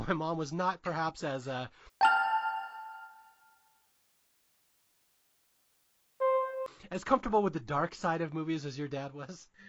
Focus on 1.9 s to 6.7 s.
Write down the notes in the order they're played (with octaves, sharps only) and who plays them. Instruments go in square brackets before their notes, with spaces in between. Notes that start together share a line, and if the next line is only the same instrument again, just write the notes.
[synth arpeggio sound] G5 A5 F6
[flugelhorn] C5